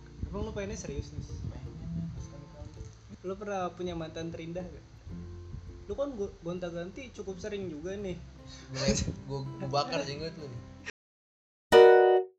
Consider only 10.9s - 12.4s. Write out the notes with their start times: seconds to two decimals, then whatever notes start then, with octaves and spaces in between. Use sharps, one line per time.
11.72 F#4 A#4 B4 D5 D#5